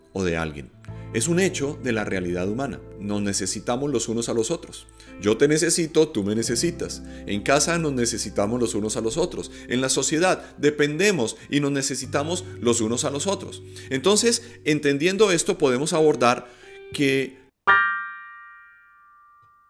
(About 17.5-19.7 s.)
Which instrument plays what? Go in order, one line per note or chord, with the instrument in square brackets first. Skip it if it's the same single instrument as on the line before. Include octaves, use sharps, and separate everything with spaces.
[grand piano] D6 F6 G6 A6 A#6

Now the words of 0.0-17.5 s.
o de alguien. Es un hecho de la realidad humana. Nos necesitamos los unos a los otros. Yo te necesito, tú me necesitas. En casa nos necesitamos los unos a los otros. En la sociedad dependemos y nos necesitamos los unos a los otros. Entonces, entendiendo esto, podemos abordar que